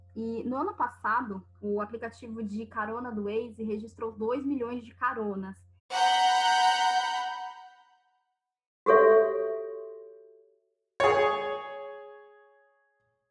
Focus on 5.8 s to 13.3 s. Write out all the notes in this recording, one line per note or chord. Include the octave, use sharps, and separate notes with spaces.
F#5 A#5 B5 F#6 G6
F#4 G4 A4 C#5 E5
G#4 C#5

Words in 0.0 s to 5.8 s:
E no ano passado, o aplicativo de carona do Waze registrou 2 milhões de caronas.